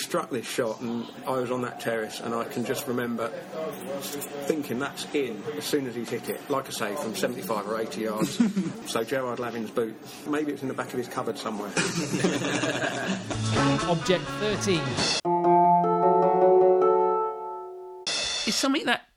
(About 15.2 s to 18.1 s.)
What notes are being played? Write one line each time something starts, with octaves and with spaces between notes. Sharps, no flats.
F3
F3
F3
A4
F#3
F#3
F#3
F#3
A4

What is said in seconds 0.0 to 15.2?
struck this shot, and I was on that terrace, and I can just remember thinking that's in as soon as he's hit it. Like I say, from 75 or 80 yards. so Gerard Lavin's boot. Maybe it's in the back of his cupboard somewhere. Object 13.